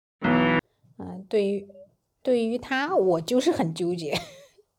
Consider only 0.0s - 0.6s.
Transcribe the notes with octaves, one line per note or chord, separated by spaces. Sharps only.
B1 E3